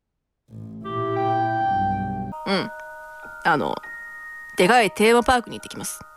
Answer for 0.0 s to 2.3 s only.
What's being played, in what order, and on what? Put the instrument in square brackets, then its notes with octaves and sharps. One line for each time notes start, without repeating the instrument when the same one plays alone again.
[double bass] A1
[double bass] A#2 E4 [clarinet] G4
[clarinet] G5
[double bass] B1 G2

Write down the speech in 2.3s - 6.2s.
うん。あのでかいテーマパークに行ってきます。